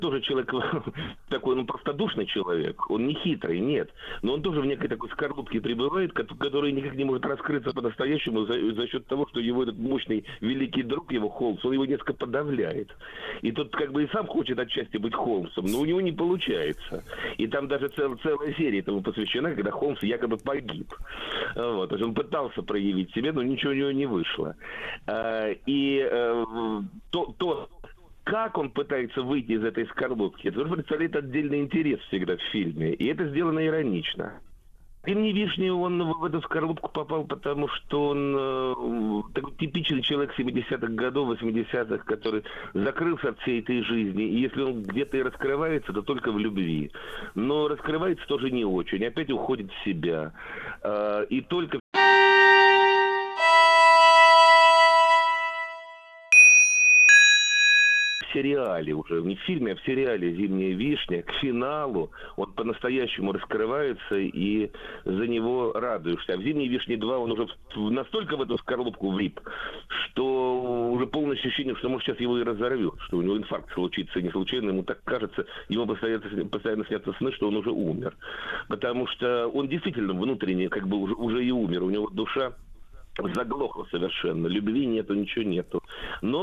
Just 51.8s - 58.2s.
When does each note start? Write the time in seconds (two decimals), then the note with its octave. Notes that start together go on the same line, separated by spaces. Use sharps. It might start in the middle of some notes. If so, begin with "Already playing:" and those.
51.94 G4 A#5
53.39 E5 B5
56.32 D#7
57.09 G#6